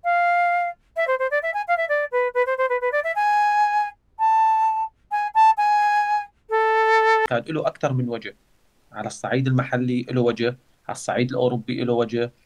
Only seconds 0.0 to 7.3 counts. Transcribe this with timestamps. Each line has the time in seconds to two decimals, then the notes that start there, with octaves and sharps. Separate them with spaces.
0.04 F5
0.97 E5
1.07 C5
1.19 C5
1.31 D5
1.43 E5
1.54 G#5
1.68 F5
1.77 E5
1.89 D5
2.12 B4
2.34 B4
2.46 C5
2.58 C5
2.69 B4
2.81 B4
2.92 D5
3.04 E5
3.15 G#5
4.19 A5
5.11 G#5
5.35 A5
5.57 G#5
6.50 A4